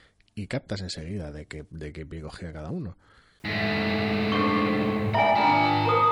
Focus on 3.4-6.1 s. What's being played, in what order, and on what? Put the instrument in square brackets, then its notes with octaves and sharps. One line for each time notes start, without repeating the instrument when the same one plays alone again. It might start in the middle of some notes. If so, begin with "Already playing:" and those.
[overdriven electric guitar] G#2 A3
[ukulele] D4 C5 [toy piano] C#6
[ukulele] D5 G5 A#5 [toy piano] E5 G#5 [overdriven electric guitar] B5
[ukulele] D4 D#4 F4 [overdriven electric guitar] B4 A5
[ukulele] A#4 C5 [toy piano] A#5 D#6